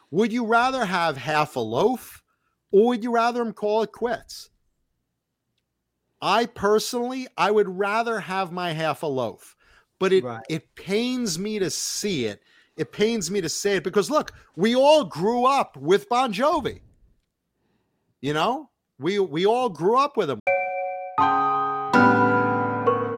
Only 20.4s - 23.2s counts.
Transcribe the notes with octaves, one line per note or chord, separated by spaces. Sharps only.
C#5 F#5 D7
C#3 F#5 G5 A5 C6 D#6
A1 D2 G3 B3 B5 F6
A#4 B4 C#6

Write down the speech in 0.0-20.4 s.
Would you rather have half a loaf, or would you rather him call it quits? I personally, I would rather have my half a loaf, but it Right. it pains me to see it. It pains me to say it because look, we all grew up with Bon Jovi. You know, we we all grew up with him.